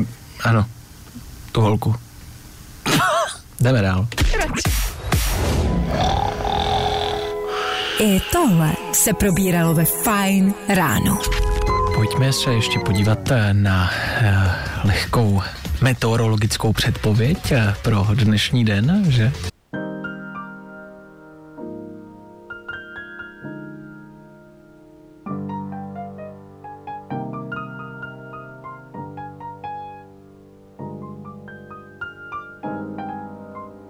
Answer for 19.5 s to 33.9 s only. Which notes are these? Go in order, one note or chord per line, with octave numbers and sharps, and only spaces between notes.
D#3 G3 C4 D#4 G6
F6
D6
G#2 F3 A#3 D#4
F6
F6
G6
G#6
F6
D3 F3 G#3 D#4
G2 D3 G3 D6
A#5
G5
F5
D#5
G#5
G#5
C3 D#3 G3 A#3 G5
D6
F6
D#6
D#6
F6
D#6
C6
G2 D3 G3 A#5
G#5
A#5
G#5
G2 D3 F3 G#3 A#5
C6
D6
G6
D#6
F6
D6
G2 D#3 G#3 C4 D#4 G#5
G5
G#5
C6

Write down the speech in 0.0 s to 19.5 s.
Ano, tu holku. Jdeme dál. I tohle se probíralo ve Fajn ráno. Pojďme se ještě podívat eh, na uh, lehkou meteorologickou předpověď eh, pro dnešní den, že?